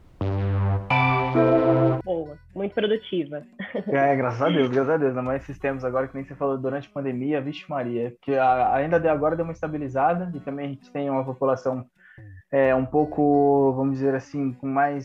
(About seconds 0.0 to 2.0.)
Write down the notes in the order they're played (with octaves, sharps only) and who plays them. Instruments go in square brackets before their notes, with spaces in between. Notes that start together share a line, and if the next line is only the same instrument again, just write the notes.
[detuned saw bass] G2
[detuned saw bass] C3 [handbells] F#5 A5 B5 [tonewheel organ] D6
[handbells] B3 A4 C5 [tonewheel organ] E4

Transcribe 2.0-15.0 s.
boa, muito produtiva. É, graças a Deus, graças a Deus. Ainda mais esses tempos agora que nem você falou durante a pandemia, vixe Maria, que ainda de agora deu uma estabilizada e também a gente tem uma população é, um pouco, vamos dizer assim, com mais